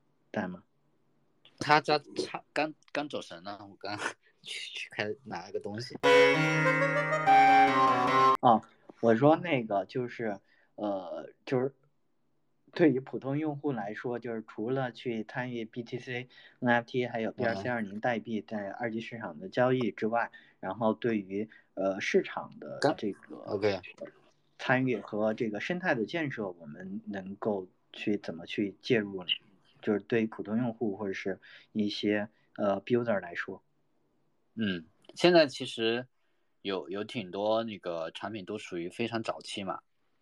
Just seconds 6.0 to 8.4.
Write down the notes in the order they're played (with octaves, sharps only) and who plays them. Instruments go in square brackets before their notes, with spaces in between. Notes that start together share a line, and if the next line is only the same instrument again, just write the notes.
[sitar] C#3 [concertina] B4
[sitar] D#3
[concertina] C5
C#5
D5
D#5
[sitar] C#3 [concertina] G5
[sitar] C#3
C3
B2
C3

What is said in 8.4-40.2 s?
啊，我说那个就是呃，就是 对于普通用户来说，就是除了去参与 BTC、NFT 还有 BRC 二零代币在二级市场的交易之外，然后对于呃市场的这个 OK 参与和这个生态的建设，我们能够去怎么去介入呢？就是对于普通用户或者是 一些呃 builder 来说，嗯，现在其实有有挺多那个产品都属于非常早期嘛，